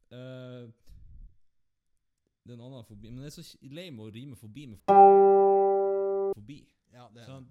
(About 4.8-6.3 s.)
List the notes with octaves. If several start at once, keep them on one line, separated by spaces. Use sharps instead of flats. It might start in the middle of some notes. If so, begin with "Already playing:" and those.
G3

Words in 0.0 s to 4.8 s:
Eh, det er en annen fobi Men det er så lei med å rime fobi med